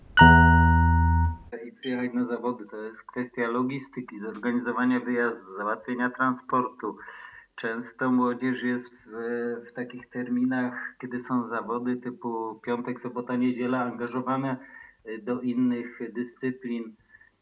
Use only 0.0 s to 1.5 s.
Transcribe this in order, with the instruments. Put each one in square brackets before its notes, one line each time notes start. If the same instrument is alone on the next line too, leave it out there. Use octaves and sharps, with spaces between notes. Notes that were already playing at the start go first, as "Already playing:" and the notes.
[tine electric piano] E2 A#5 F#6